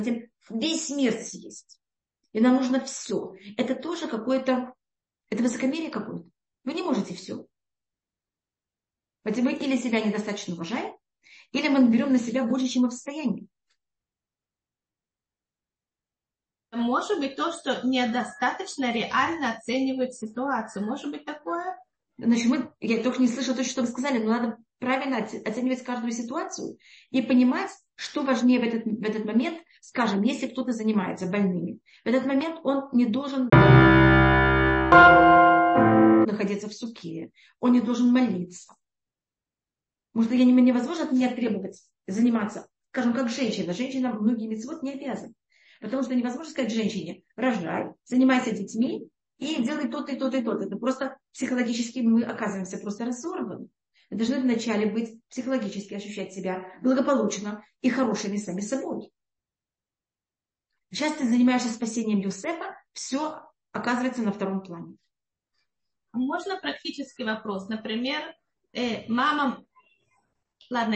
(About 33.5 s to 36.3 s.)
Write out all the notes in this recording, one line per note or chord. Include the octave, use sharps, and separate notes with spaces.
C2
E3 C5 F5 C6 F6
A2 C4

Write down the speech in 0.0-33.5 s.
хотим весь мир съесть. И нам нужно все. Это тоже какое-то, это высокомерие какое-то. Вы не можете все. Поэтому мы или себя недостаточно уважаем, или мы берем на себя больше, чем мы в состоянии. Может быть то, что недостаточно реально оценивают ситуацию. Может быть такое? Значит, мы, я только не слышала то, что вы сказали, но надо правильно оценивать каждую ситуацию и понимать, что важнее в этот, в этот момент. Скажем, если кто-то занимается больными, в этот момент он не должен